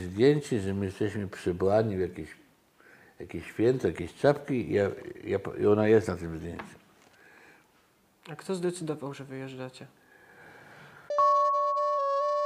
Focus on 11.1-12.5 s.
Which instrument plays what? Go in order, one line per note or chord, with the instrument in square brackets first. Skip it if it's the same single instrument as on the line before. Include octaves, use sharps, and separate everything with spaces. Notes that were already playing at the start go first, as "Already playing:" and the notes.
Already playing: [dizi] D5
[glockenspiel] C#6
[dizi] D5
D5
C#5
D5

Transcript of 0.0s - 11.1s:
zdjęcie, że my jesteśmy przebrani w jakieś, jakieś święto, jakieś czapki i, ja, ja, i ona jest na tym zdjęciu. A kto zdecydował, że wyjeżdżacie?